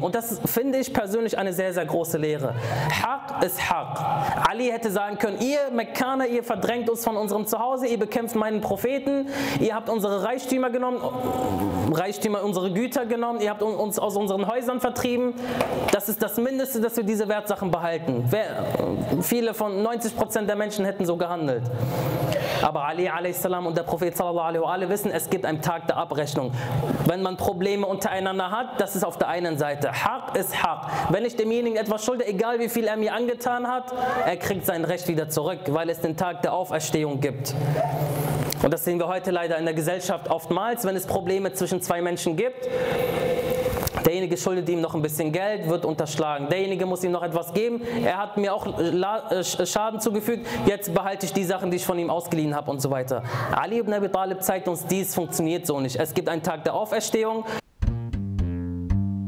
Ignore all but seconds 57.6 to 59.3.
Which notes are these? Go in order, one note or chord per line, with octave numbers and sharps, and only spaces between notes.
A2
A#2
G2
F2
G2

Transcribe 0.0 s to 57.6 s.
Und das finde ich persönlich eine sehr, sehr große Lehre. Haq ist Haq. Ali hätte sagen können, ihr Mekkaner, ihr verdrängt uns von unserem Zuhause, ihr bekämpft meinen Propheten, ihr habt unsere Reichtümer genommen, Reichtümer, unsere Güter genommen, ihr habt uns aus unseren Häusern vertrieben. Das ist das Mindeste, dass wir diese Wertsachen behalten. Viele von 90% der Menschen hätten so gehandelt. Aber Ali a.s. und der Prophet sallallahu wissen, es gibt einen Tag der Abrechnung. Wenn man Probleme untereinander hat, das ist auf der einen Seite. Haq ist Haq. Wenn ich demjenigen etwas schulde, egal wie viel er mir angetan hat, er kriegt sein Recht wieder zurück, weil es den Tag der Auferstehung gibt. Und das sehen wir heute leider in der Gesellschaft oftmals, wenn es Probleme zwischen zwei Menschen gibt Derjenige schuldet ihm noch ein bisschen Geld, wird unterschlagen. Derjenige muss ihm noch etwas geben. Er hat mir auch La- äh, Schaden zugefügt. Jetzt behalte ich die Sachen, die ich von ihm ausgeliehen habe und so weiter. Ali ibn Abi Talib zeigt uns, dies funktioniert so nicht. Es gibt einen Tag der Auferstehung